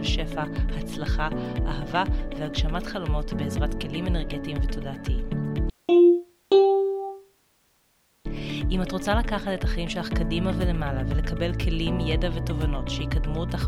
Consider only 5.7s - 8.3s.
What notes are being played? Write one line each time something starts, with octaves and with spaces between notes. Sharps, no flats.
F4
G4